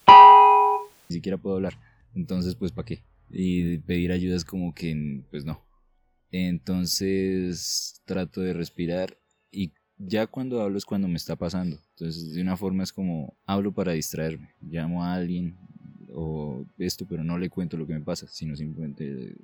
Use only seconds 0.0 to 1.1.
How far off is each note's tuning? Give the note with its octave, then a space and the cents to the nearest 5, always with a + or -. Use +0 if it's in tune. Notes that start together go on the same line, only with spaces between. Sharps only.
G#4 +0 G5 -15 B5 -15